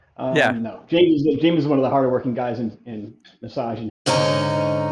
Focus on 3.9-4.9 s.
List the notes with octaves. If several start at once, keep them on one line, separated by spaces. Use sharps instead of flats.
G#2 D3 C#4 D#4 A#5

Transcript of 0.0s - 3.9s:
Um, yeah. No, James is, James is one of the harder working guys in, in massage and